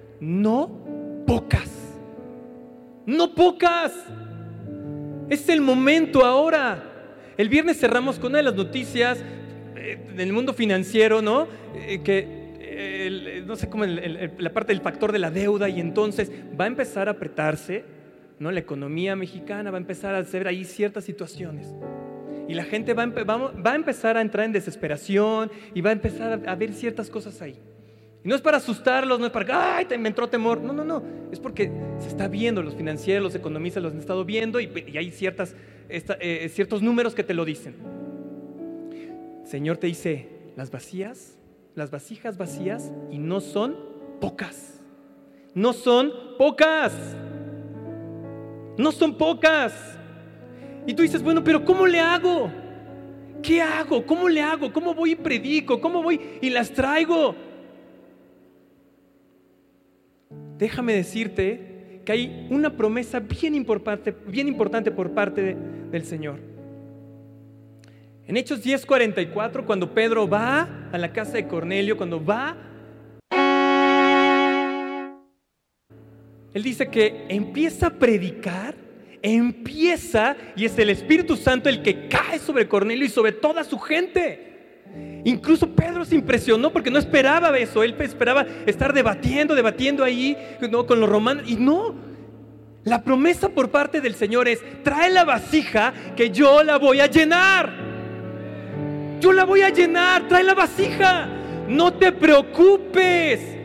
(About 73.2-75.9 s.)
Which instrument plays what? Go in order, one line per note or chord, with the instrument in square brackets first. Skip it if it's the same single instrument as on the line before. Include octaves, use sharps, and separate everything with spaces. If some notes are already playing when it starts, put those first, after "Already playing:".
[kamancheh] C#4 F#4